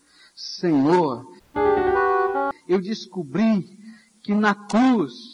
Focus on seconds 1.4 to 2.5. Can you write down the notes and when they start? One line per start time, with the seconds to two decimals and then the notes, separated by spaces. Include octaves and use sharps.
1.55 D4 G#4
1.65 G4
1.77 F#4
1.87 G4
1.94 F#4 B4
2.34 C#4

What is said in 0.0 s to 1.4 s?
Senhor,